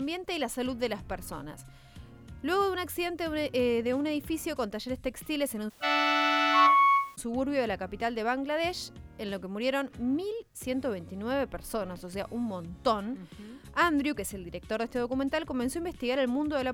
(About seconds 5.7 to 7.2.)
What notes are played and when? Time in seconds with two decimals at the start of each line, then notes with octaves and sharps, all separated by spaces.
5.82 D4 E5 F#5
6.54 C#6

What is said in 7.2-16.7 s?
suburbio de la capital de Bangladesh, en lo que murieron 1.129 personas, o sea, un montón, Andrew, que es el director de este documental, comenzó a investigar el mundo de la